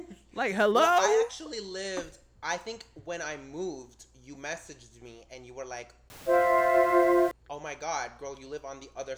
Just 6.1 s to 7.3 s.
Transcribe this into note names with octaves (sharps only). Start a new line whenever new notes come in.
F4 C5 E5